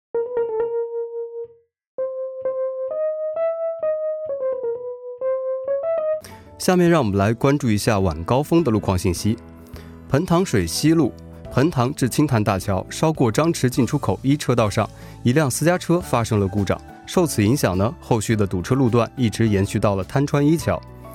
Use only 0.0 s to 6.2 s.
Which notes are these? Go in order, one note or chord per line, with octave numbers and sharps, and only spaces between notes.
A#4
B4
A#4
A4
A#4
C5
C5
D#5
E5
D#5
C#5
C5
B4
A#4
B4
C5
C#5
E5
D#5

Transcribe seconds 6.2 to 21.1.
下面让我们来关注一下晚高峰的路况信息。盆塘水西路盆塘至青潭大桥稍过张池进出口一车道上，一辆私家车发生了故障，受此影响呢，后续的堵车路段一直延续到了滩川一桥。